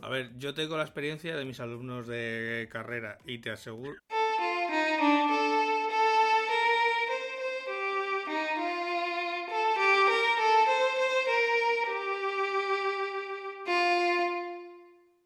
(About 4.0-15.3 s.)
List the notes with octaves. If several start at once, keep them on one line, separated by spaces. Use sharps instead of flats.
A4
F4
D#4
D4
A4
A4
A#4
C5
C5
G4
D#4
F4
A4
G4
A#4
A4
C5
C5
A#4
G4
F4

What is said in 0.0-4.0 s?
A ver, yo tengo la experiencia de mis alumnos de carrera y te aseguro...